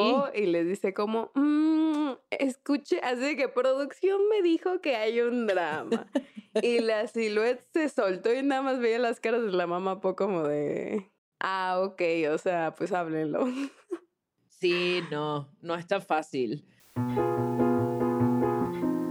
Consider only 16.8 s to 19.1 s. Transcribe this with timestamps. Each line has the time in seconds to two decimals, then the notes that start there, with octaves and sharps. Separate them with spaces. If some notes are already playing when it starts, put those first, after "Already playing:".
16.96 B2
17.16 B3 F4 G#4
17.37 B2
17.58 B3 F4 G#4
17.78 B2
18.00 B3 F4 G#4
18.20 B2
18.41 B3 F4 G#4
18.61 F3
18.82 C4 D#4